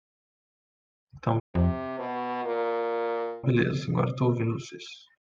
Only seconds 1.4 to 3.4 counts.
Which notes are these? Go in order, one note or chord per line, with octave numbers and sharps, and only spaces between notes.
F2 C3
B2
A#2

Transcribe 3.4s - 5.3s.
beleza, agora tô ouvindo vocês.